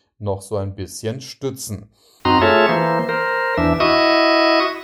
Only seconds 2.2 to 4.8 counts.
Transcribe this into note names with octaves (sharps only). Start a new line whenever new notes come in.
F#2 C4 D#4 F#4 A#5 C6
A3 F4 G#4 A4 C#5 E5
E3 A#3 C5
A#4 C5
E2 E3 D4 E5
E4 F#4 D#5 E5 C#6 D#6